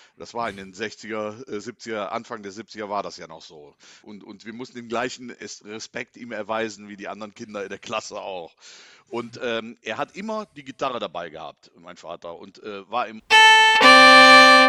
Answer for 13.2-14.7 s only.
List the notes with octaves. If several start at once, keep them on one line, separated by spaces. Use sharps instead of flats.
A4
C4 D5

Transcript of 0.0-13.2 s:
Das war in den 60er, 70er, äh, Anfang der 70er war das ja noch so. Und, und wir mussten den gleichen Respekt ihm erweisen wie die anderen Kinder in der Klasse auch. Und ähm, er hat immer die Gitarre dabei gehabt, mein Vater, und äh, war im